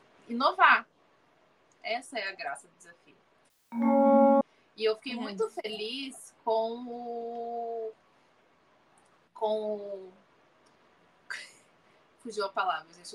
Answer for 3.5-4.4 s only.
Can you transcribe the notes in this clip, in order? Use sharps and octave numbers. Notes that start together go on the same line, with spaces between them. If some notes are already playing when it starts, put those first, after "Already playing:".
A#3
A3 C#4
A#3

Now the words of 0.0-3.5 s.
inovar. Essa é a graça do desafio.